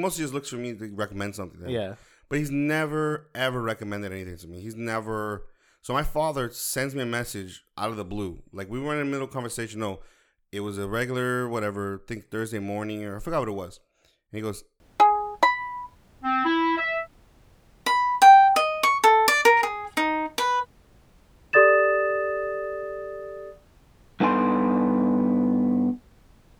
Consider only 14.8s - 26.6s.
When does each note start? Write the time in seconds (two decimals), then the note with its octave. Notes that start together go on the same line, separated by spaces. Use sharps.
15.00 G#4
15.43 B5
16.24 C4
16.46 E4
16.78 E5
17.86 B5
18.22 G5
18.56 D#5
18.83 C#6
19.04 A4
19.28 D5
19.45 A#4
19.63 G#4
19.97 D#4
20.38 B4
21.53 G4 A4 D5 D#6 A6 E7
24.20 G2 B3 D#4 A4 G#5 C6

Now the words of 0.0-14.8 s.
mostly just looks for me to recommend something. to him. yeah, But he's never ever recommended anything to me. He's never. So my father sends me a message out of the blue. Like we were in the middle of conversation. No, it was a regular whatever. think Thursday morning or I forgot what it was. And he goes,